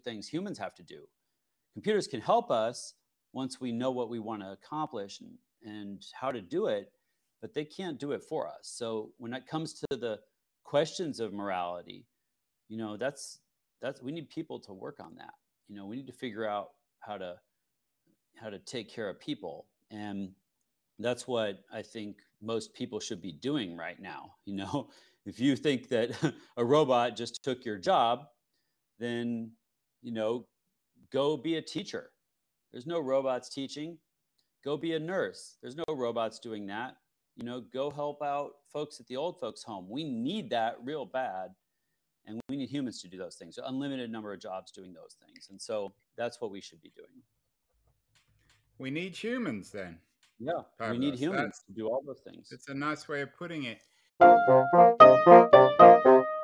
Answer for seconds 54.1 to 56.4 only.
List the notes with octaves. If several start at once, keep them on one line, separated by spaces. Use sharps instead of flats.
F3 A#3 F5
C3
F3 A#3
C3 D#5
F3 A#3
C3 D5
F3 A#3 D#5
C3